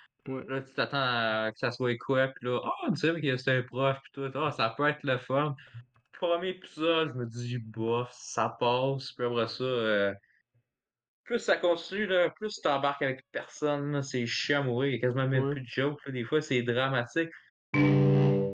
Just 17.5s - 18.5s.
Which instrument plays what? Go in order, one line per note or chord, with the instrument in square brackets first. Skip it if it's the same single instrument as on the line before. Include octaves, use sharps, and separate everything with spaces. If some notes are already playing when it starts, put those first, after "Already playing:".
[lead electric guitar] C#2 [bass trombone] G2 [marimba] D4